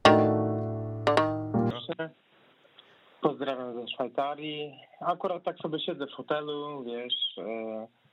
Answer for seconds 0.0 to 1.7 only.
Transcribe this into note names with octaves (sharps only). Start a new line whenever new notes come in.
A2 D#3 A3 D4 F#4
D3
D#3
A#2 G3 A#3